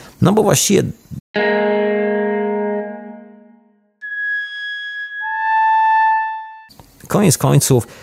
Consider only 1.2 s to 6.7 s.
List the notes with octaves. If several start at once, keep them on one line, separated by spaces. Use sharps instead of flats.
G#3 A#3
G#6
A5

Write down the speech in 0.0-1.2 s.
No bo właściwie